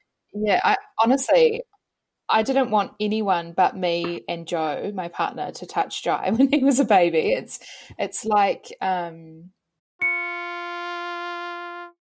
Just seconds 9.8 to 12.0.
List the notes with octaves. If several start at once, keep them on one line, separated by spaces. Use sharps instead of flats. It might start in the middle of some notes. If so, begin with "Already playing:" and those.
F4 C#7